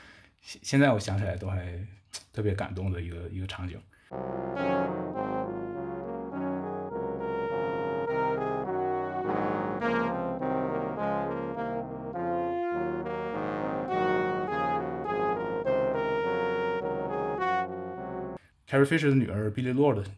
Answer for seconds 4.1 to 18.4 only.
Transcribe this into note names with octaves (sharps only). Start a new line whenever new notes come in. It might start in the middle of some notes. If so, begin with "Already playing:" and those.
Already playing: C2 C3 F#3
F4
F2 C3 D#3 F#3 C#4
D#4
G#1 G#2 F#3 C4
F4
C#2 C#3 F#3
A#3
F#2 D#3 F#3 C#4
G#4
C#2 C3 F#3 A#4
A#4
G#1 F#2 C#3 F3
C2 C3 D#3 A#4
G#4
F#2 D#3 F#3 F#4
A#1 G#2 D#3 F#3
C#2 C3 F3 A#3
C4
C2 C3 D#3 F#3 C4
A#3
C#2 C#3 F3 G#3
A#3
C2 C3 D#3 A#3
A#3
F2 C#3 F3 F4
D#2 D#3 F#3
A#3
A#1 G#2 D#3 F#3
C4
A#1 G#2 D#3 F#3 F#4
D#2 C#3 F3 G#4
F#4
G#1 F#2 F3 G#4
A#4
C#2 C3 D#3 C5
A#4
F2 C#3 F#3
C#2 C3 D#3 F#3 A#4
G#4
F#2 F3 F#4
F#4
C#2 C3 F#3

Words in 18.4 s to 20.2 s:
Carrie Fisher 的女儿 Billy Lord